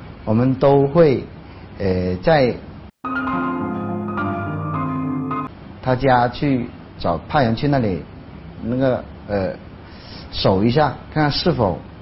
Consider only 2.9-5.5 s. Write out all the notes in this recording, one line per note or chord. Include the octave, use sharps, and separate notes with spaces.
C4 D#6
F6
C6 D#6
F3
G#2
F3
D#6
G2 D6 F6
D#3
C4 C6 D#6
D3
C6 D#6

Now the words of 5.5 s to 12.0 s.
他家去找派人去那里，那个呃，守一下，看看是否